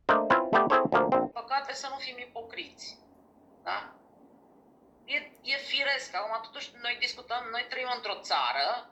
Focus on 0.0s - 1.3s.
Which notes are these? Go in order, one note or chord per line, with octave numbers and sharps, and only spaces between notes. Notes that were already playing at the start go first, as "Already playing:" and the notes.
A3 A#3 D4 C5 D#5
C4 C#4 E4 F4 B4
A3 B3 G4 D5
C4 E4 G#4 A4 C5 C#5
D2 F3 A#3
A#1 C4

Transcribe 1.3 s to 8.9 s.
păcate să nu fim ipocriți. Da? e, e firesc. Acum, totuși, noi discutăm, noi trăim într-o țară